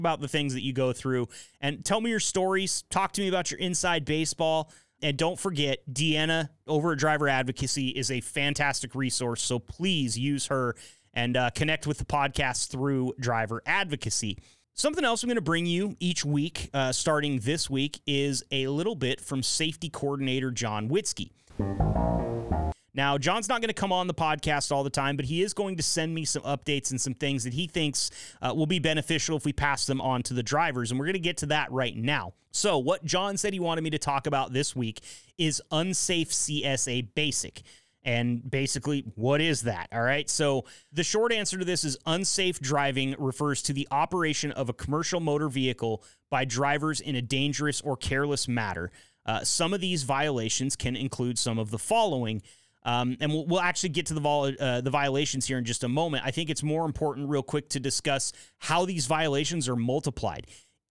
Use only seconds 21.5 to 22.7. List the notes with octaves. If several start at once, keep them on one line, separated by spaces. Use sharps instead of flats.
G2
G#1
A#1
A#2
D#2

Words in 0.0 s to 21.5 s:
about the things that you go through, and tell me your stories. Talk to me about your inside baseball. And don't forget, Deanna over at Driver Advocacy is a fantastic resource. So please use her and uh, connect with the podcast through driver advocacy. Something else I'm going to bring you each week, uh, starting this week, is a little bit from safety coordinator John Witzke.